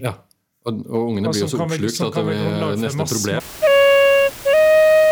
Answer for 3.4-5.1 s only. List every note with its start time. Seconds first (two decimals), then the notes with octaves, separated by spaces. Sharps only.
3.62 D#5
3.67 C#5
4.45 C#5
4.53 D#5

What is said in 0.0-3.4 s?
Ja, og, og ungene blir jo så oppslukt at det er nesten et problem.